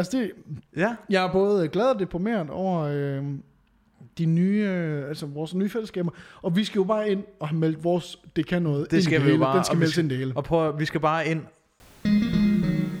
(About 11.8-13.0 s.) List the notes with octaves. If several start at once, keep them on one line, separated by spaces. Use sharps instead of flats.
F3 G#3
A#3
F3 G#3
D#3 F#3